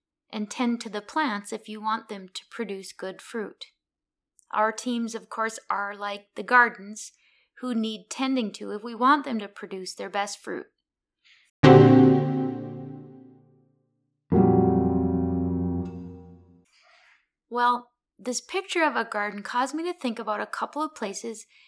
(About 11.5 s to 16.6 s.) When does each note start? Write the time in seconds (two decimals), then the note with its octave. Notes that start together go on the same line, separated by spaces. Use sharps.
11.63 A#2 D3 C4 F#4 G4
14.32 F2 A#2 F#3 G3